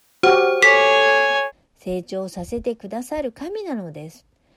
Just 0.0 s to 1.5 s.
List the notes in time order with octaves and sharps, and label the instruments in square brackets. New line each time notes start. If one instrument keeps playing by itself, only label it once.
[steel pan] F#4 G4 [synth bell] C5
[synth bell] A4 [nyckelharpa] C#5 G#5 [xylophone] B6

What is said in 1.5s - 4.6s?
成長させてくださる神なのです。